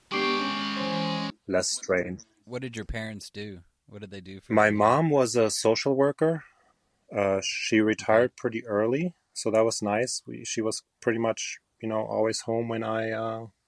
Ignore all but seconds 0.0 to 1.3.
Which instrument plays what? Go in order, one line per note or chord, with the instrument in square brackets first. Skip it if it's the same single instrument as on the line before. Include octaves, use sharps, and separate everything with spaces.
[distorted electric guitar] G#3 G5 [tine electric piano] B3 D4 G4 [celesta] C#6 D6 C7
[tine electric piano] C#4
E3 C#4 C5